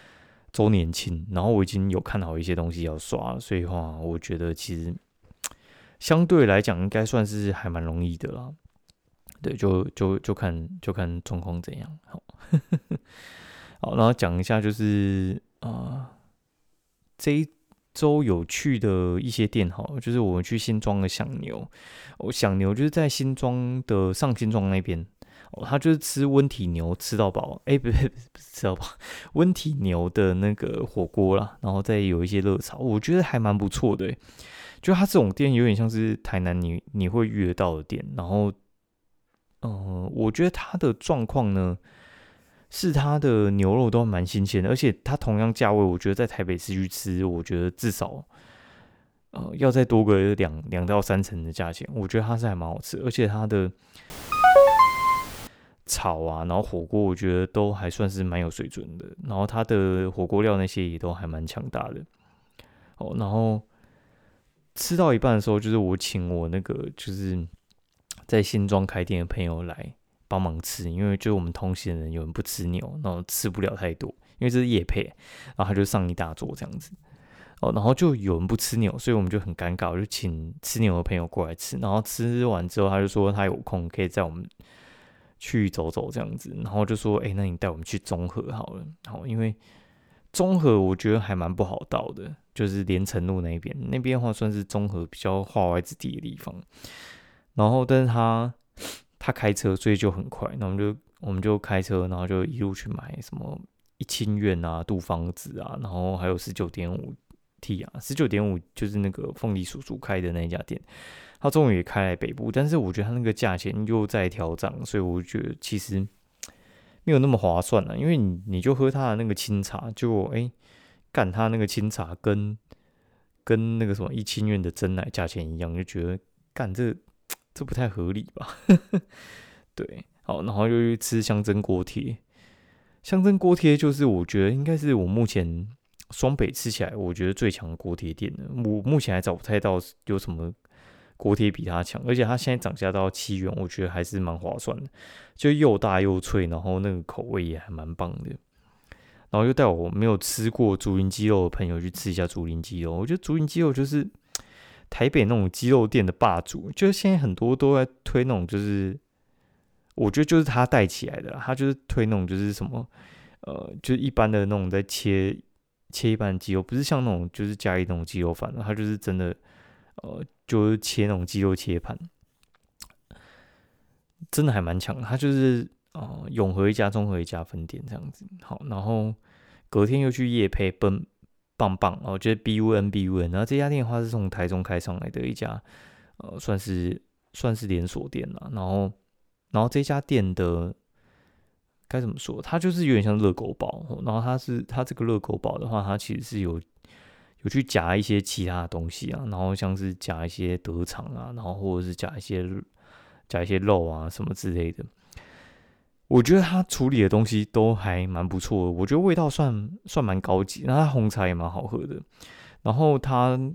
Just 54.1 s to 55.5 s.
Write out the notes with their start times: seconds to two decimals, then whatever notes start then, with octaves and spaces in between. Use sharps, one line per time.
54.32 D#6
54.44 F#5
54.56 C#5
54.67 A5
54.79 C6